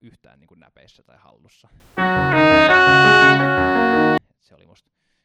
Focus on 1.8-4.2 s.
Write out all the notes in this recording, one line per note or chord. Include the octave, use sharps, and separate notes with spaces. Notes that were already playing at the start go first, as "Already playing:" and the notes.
F#3 F#4
F#1
D#3 D#4
F#2
C#4 F#4
C#2
G#3
C#3
C#4 F#4
F#2
A#3
D#3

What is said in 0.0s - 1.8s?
yhtään niin kuin näpeissä tai hallussa.